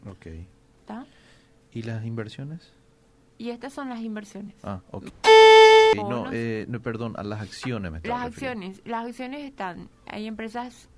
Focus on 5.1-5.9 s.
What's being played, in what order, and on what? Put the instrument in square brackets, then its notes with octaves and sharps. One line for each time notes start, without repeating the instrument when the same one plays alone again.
[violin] A4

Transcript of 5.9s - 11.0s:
No, eh, no, perdón, a las acciones me las acciones, las acciones están, hay empresas